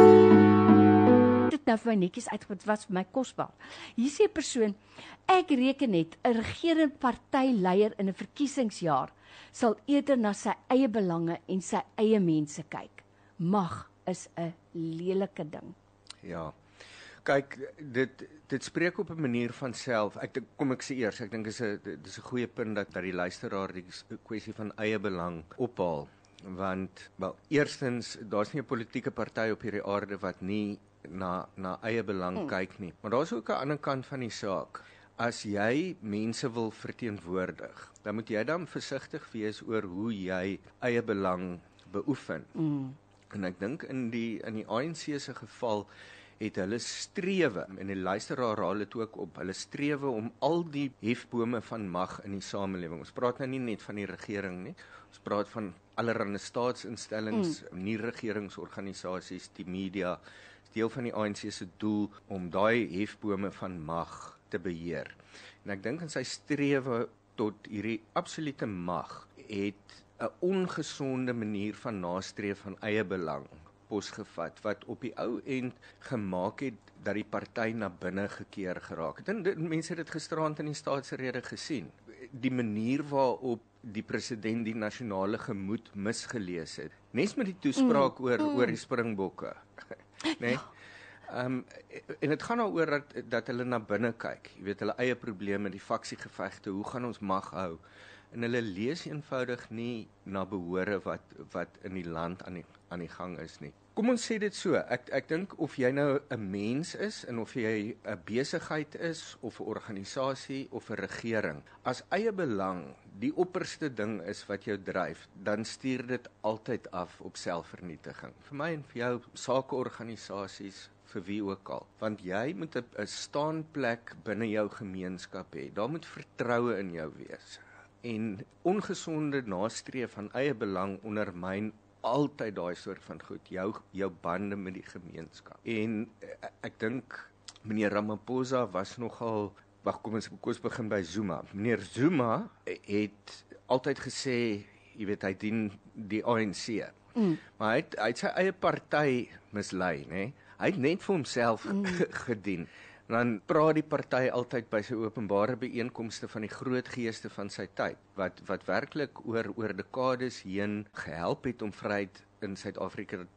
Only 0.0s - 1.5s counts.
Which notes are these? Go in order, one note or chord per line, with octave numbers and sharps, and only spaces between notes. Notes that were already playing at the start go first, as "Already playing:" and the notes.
Already playing: G#2 F#4 A4
G#2
G#2
B3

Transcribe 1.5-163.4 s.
dit nou vir my netjies uitgewys wat vir my kosbaar. Hier sê 'n persoon ek reken net 'n regerende partyleier in 'n verkiesingsjaar sal eerder na sy eie belange en sy eie mense kyk. Mag is 'n lelike ding. Ja. Kyk, dit dit spreek op 'n manier van self. Ek dink kom ek sê eers, ek dink is 'n dis 'n goeie punt dat dat die luisteraar die kwessie van eie belang ophaal want wel eerstens daar's nie 'n politieke party op hierdie aarde wat nie na na eie belang hmm. kyk nie maar daar's ook 'n ander kant van die saak as jy mense wil verteenwoordig dan moet jy dan versigtig wees oor hoe jy eie belang beoefen hmm. En ek dink in die in die ANC se geval het hulle strewe en die luisteraar raal dit ook op hulle strewe om al die hefbome van mag in die samelewing. Ons praat nou nie net van die regering nie. Ons praat van allerlei staatsinstellings, mm. nie regeringsorganisasies, die media, deel van die ANC se doel om daai hefbome van mag te beheer. En ek dink in sy strewe tot hierdie absolute mag het 'n ongesonde manier van nastreef van eie belang pos gevat wat op die ou end gemaak het dat die party na binne gekeer geraak het. En dit, mense het dit gisterand in die staatsrede gesien. Die manier waarop die president die nasionale gemoed misgelees het. Nes met die toespraak mm, oor mm. oor die springbokke. Né? Nee? Ehm um, en dit gaan daaroor dat dat hulle na binne kyk. Jy weet hulle eie probleme, die faksiegevegte, hoe gaan ons mag hou? En hulle lees eenvoudig nie na behore wat wat in die land aan die aan die gang is nie. Kom ons sê dit so, ek ek dink of jy nou 'n mens is en of jy 'n besigheid is of 'n organisasie of 'n regering, as eie belang die opperste ding is wat jou dryf, dan stuur dit altyd af op selfvernietiging. Vir my en vir jou sakeorganisasies vir wie ook al, want jy moet 'n staanplek binne jou gemeenskap hê. Daar moet vertroue in jou wees. En ongesonde nastreef van eie belang ondermyn altyd daai soort van goed, jou jou bande met die gemeenskap. En uh, ek dink meneer Ramaphosa was nogal Wag, kom ons kom ons begin by Zuma. Meneer Zuma het altyd gesê, jy weet hy dien die ANC. Mm. Maar hy het, hy het sy eie party mislei, nê? Hy het net vir homself mm. gedien. En dan praat die party altyd by sy openbare byeenkomste van die groot geeste van sy tyd wat wat werklik oor oor dekades heen gehelp het om vryheid in Suid-Afrika